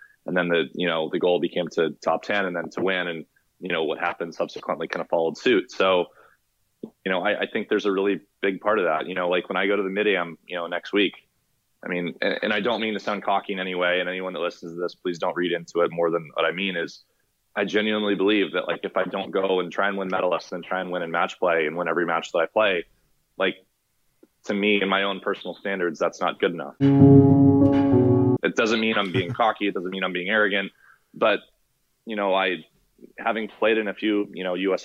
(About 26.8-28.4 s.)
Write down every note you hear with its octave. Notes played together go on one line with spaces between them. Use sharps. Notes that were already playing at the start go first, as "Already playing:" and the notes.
Already playing: C#3
C#3
C#3
C#4
B2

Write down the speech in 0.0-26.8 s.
And then the, you know, the goal became to top ten, and then to win, and you know what happened subsequently kind of followed suit. So, you know, I, I think there's a really big part of that. You know, like when I go to the mid am, you know, next week. I mean, and, and I don't mean to sound cocky in any way, and anyone that listens to this, please don't read into it more than what I mean is. I genuinely believe that like if I don't go and try and win medalists and try and win in match play and win every match that I play, like to me and my own personal standards, that's not good enough.